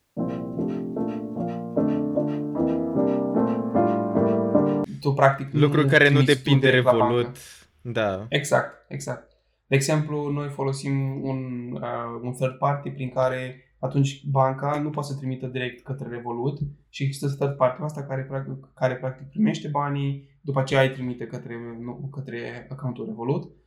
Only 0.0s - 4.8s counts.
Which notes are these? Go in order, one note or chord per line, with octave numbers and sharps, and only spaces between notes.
C2 A#2 F3 C4 E4
C3 F3 A3 D4 G4
A#2 A3 D4 F4
A#2 F3 A#3 F4
F2 D3 A3 D4
D3 A3 D4 F4
F2 E3 A#3 E4
C3 G3 A#3 D4
A#2 A3 C4
A2 G3 D4 F4
A2 G3 A#3 E4
D3 G3 A#3 D4